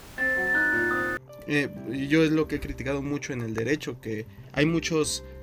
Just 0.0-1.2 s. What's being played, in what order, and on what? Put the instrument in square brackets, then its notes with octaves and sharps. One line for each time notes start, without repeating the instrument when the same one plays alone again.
[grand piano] C4 [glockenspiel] A6
[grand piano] F#3
[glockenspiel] A6
[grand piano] D#4 [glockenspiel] F#6
[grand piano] A#2
[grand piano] C4 [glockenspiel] D#6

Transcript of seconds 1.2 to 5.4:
eh, yo es lo que he criticado mucho en el derecho, que hay muchos